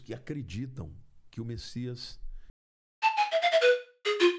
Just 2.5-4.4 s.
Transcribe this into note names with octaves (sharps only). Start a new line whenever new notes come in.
A5
G#5
E5
F5
E5
B4
G#4
F4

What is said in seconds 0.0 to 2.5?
que acreditam que o Messias